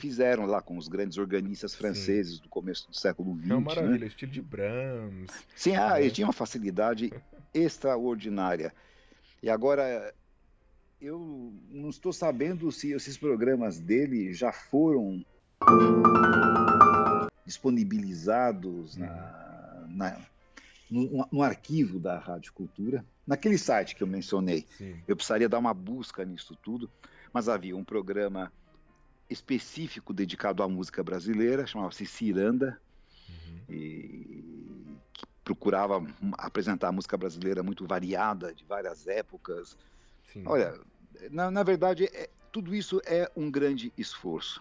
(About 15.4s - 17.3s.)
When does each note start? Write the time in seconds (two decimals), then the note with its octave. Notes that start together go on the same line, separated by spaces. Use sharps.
15.62 C#6
15.67 A#2 F3 A3 D6
16.05 D6
16.15 E6
16.23 F#6
16.33 F6
16.42 E6
16.56 D#6
16.68 E6
16.81 D6
16.93 E6
17.06 D#6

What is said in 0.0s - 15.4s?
fizeram lá com os grandes organistas franceses sim. do começo do século XX. É uma maravilha, né? estilo de Brahms. Sim, ah, né? ele tinha uma facilidade extraordinária. E agora, eu não estou sabendo se esses programas dele já foram